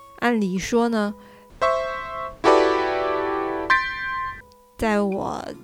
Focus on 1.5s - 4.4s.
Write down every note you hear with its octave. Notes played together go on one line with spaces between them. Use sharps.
C5 E5 C#6
E4 F#4 G4 A4 B4 D5
C6 G6 A6 B6 D7